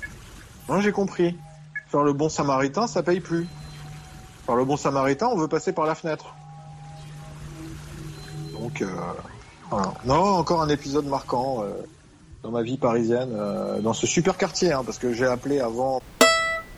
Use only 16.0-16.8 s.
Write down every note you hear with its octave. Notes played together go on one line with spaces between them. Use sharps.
E5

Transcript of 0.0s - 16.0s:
Non, j'ai compris. Faire le bon samaritain, ça paye plus. Faire le bon samaritain, on veut passer par la fenêtre. Donc, euh, voilà. Non, encore un épisode marquant euh, dans ma vie parisienne, euh, dans ce super quartier, hein, parce que j'ai appelé avant